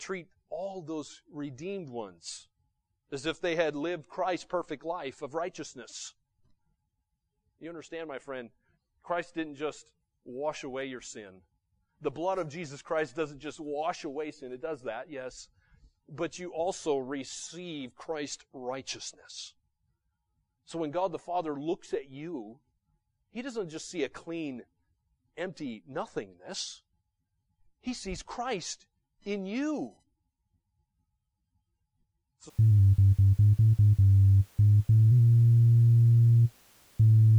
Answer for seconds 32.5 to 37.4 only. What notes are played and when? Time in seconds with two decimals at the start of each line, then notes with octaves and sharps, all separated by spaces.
32.59 A2
32.71 G#2
32.79 G2
32.98 G2
33.19 G2
33.39 G#2
33.59 A2
33.79 G#2
33.99 G2
34.59 G#2
34.89 A2
35.11 B2
35.19 A#2
36.99 A2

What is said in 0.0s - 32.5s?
treat all those redeemed ones as if they had lived Christ's perfect life of righteousness. You understand, my friend, Christ didn't just wash away your sin. The blood of Jesus Christ doesn't just wash away sin. It does that, yes. But you also receive Christ's righteousness. So when God the Father looks at you, He doesn't just see a clean, empty nothingness. He sees Christ in you. So